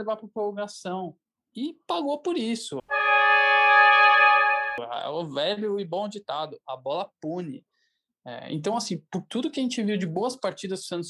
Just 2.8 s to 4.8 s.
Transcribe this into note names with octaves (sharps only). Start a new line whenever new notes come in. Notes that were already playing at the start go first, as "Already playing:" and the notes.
G#4 C#5 D5 G#5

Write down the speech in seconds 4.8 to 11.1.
O velho e bom ditado: a bola pune. É, então, assim, por tudo que a gente viu de boas partidas que o Santos